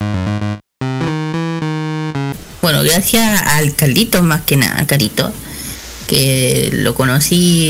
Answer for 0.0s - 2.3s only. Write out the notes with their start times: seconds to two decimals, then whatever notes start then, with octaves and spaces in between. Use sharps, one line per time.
0.01 G#2
0.14 F#2
0.27 G#2
0.41 G#2
0.81 C3
1.01 E3
1.07 D#3
1.34 E3
1.62 D#3
2.15 C#3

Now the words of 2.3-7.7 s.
bueno, gracias al Carlito más que nada, Carito, que lo conocí.